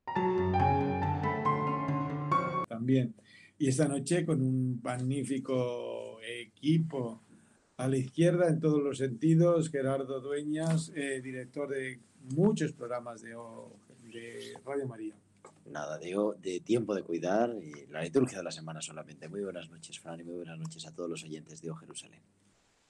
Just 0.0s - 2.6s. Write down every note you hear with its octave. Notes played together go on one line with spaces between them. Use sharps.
A#5
F#3 A5
F#2
G5
C#3 G#5
F#2
D3 A5
A3 B5
D3 C6
C#4
D3
D3
F3 C#6